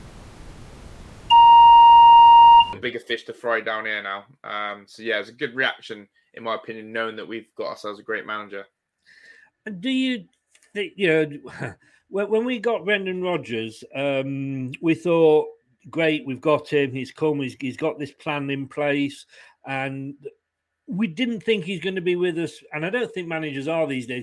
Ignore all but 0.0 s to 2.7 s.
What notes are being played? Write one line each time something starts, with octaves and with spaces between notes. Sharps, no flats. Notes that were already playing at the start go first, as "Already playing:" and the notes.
A#5